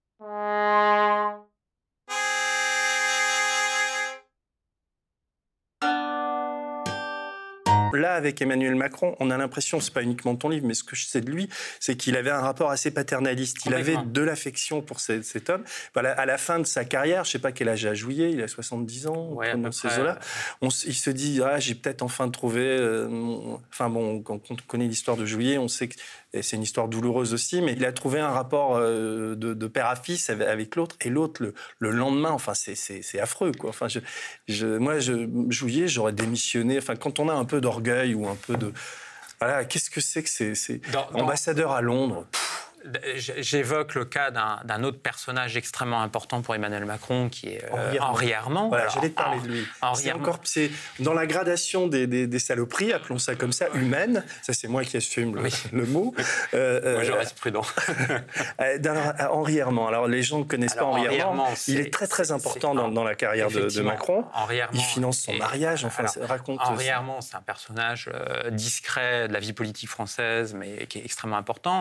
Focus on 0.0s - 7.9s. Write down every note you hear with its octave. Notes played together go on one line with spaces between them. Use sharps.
G#3
C6
C4 G#4
B3 D4 F6
G4
G#2 A#5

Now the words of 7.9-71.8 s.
Là, avec Emmanuel Macron, on a l'impression, c'est pas uniquement ton livre, mais ce que je sais de lui, c'est qu'il avait un rapport assez paternaliste. Il avait de l'affection pour cet, homme. Voilà, à la fin de sa carrière, je sais pas quel âge a Jouillet, il a 70 ans, ouais, dans ces eaux-là. Il se dit, ah, j'ai peut-être enfin trouvé. Euh, enfin bon, quand on connaît l'histoire de Jouillet, on sait que c'est une histoire douloureuse aussi, mais il a trouvé un rapport euh, de, père à fils avec, l'autre, et l'autre, le, lendemain, enfin, c'est affreux, quoi. Enfin, je, moi, je, Jouillet, j'aurais démissionné. Enfin, quand on a un peu d'orgueil ou un peu de. Voilà, qu'est-ce que c'est que c'est ambassadeur à Londres? J'évoque le cas d'un autre personnage extrêmement important pour Emmanuel Macron, qui est euh, Henri Herman. Voilà, j'allais te parler de lui. C'est encore, c'est dans la gradation des, des, saloperies, appelons ça comme ça, humaines. Ça, c'est moi qui assume le, mot. Euh, moi, je euh, reste prudent. Henri Herman. Alors, les gens ne connaissent pas Henri Herman. il est très très important dans, dans, la carrière de, de, Macron. Henri il finance son mariage. Enfin, raconte. Henri Herman, c'est un personnage discret de la vie politique française, mais qui est extrêmement important.